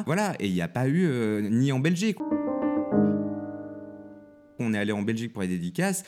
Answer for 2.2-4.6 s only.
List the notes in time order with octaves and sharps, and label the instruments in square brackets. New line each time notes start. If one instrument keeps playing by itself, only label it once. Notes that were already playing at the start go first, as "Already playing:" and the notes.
Already playing: [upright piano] D4 D#4
D4
C4
D4
D4
[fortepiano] G#2 D#3 G#3 [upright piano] D4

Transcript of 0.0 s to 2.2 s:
Voilà, et il n'y a pas eu ni en Belgique.